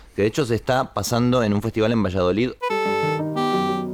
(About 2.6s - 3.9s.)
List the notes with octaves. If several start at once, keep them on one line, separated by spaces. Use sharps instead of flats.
B4
G3 A4
G2
D#3
D#4
B3 G4
F#2
F#3